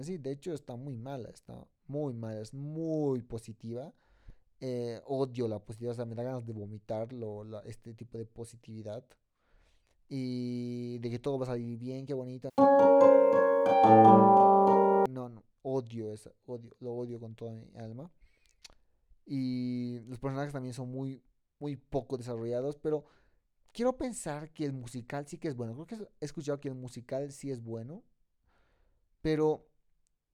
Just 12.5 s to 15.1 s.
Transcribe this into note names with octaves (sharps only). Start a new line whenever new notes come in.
C#4
A#4
C5
C#5
G5
A2
G3
D#5
A#4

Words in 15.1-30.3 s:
No, no, odio eso, odio, lo odio con toda mi alma. Y los personajes también son muy, muy poco desarrollados, pero quiero pensar que el musical sí que es bueno. Creo que he escuchado que el musical sí es bueno, pero,